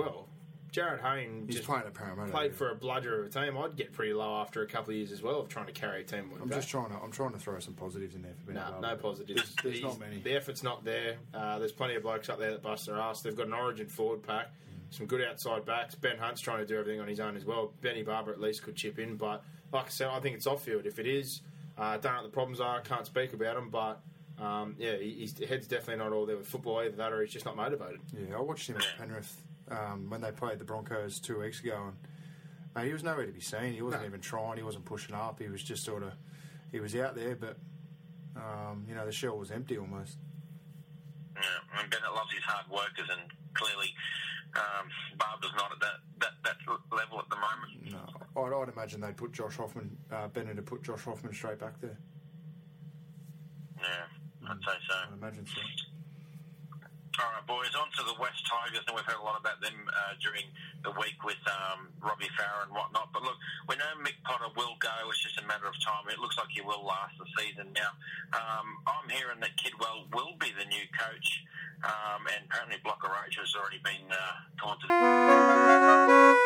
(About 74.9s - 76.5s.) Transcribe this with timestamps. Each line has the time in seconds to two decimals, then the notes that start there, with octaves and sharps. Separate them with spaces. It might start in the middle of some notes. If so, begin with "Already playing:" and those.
Already playing: F4
75.01 B3
75.28 C#4 C#5
75.48 F5
75.55 F#4
75.68 F5
75.81 C#4
75.88 D#5
76.07 C#4 B4